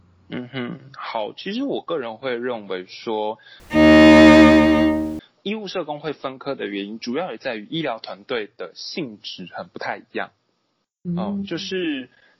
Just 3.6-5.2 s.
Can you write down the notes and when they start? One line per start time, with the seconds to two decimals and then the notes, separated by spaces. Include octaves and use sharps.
3.74 D#2 D#4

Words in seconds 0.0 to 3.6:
嗯哼，好，其实我个人会认为说。